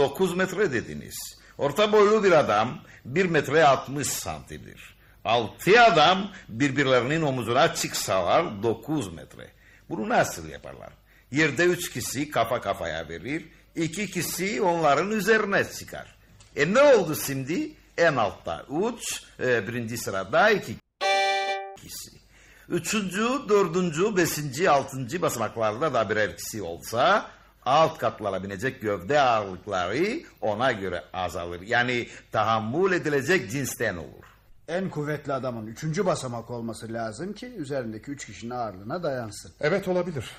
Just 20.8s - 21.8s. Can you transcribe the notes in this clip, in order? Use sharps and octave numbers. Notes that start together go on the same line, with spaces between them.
G4 D5